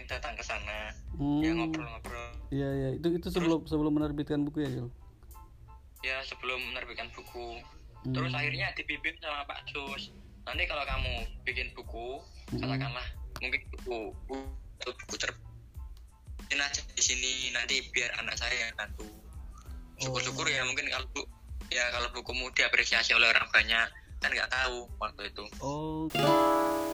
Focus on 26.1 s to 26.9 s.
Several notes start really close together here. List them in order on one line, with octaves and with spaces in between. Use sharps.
F5 G#4 D4 E4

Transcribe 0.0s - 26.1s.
datang ke sana Hmm. ya ngobrol-ngobrol Iya iya itu itu sebelum sebelum menerbitkan buku ya Gil. ya sebelum menerbitkan buku Hmm. terus akhirnya dibimbing sama Pak Sus nanti kalau kamu bikin buku Hmm. katakanlah mungkin buku buku, buku terbitin aja di sini nanti biar anak saya yang bantu syukur-syukur ya mungkin kalau ya kalau bukumu diapresiasi oleh orang banyak kan nggak tahu waktu itu Oh